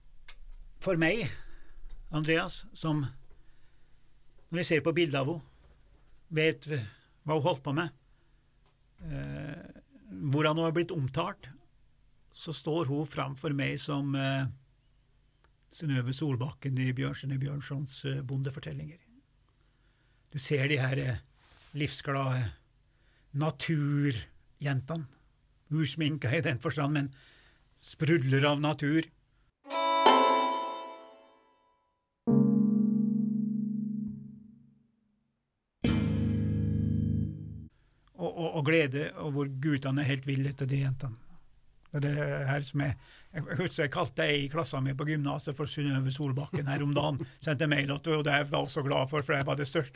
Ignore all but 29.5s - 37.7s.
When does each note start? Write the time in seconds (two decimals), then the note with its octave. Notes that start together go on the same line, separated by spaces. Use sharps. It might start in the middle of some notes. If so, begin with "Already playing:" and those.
29.65 C#4 E4
30.06 C4 A4
32.27 C#3 G#3 A#3
35.84 D#2 G#2 C#3 A#3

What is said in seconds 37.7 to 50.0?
og, og, og glede, og hvor guttene er helt ville etter de jentene. Det er her som jeg, jeg husker jeg kalte ei i klassen min på gymnaset for Synnøve Solbakken her om dagen. Sendte mail at og det var jeg så glad for, for det var det største